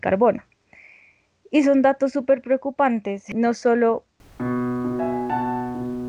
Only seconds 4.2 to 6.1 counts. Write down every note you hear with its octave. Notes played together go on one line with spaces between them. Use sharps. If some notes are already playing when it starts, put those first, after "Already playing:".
B2
B2
E5 G#5
B2 F#5 A5
B2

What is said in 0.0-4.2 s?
de carbono. Y son datos súper preocupantes, no solo